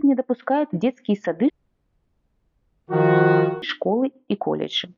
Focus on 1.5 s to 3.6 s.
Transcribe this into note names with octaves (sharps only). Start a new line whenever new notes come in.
D#3 F3 F#4